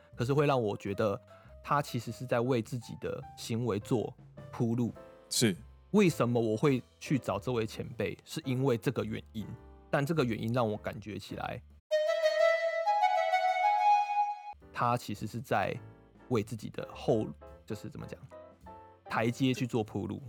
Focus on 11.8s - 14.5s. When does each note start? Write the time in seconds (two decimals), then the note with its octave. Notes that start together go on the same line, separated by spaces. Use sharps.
11.91 D#5
12.07 E5
12.23 D#5
12.39 E5
12.86 G#5
13.01 F#5
13.16 E5
13.32 F#5
13.48 F#5
13.63 G#5
13.79 G#5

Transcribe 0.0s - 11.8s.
可是会让我觉得他其实是在为自己的行为做铺路。是为什么我会去找这位前辈？是因为这个原因。但这个原因让我感觉起来，